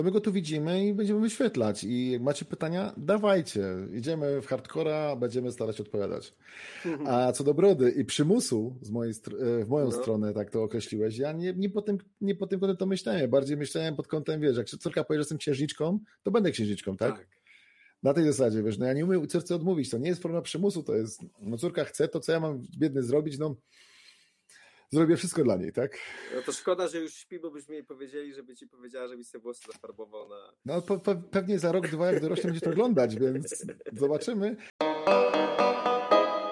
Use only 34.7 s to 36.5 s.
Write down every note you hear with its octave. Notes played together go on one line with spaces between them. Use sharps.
D#3
G3 B3
D#3
G3 B3
B3
E4 G#4 C5 D#5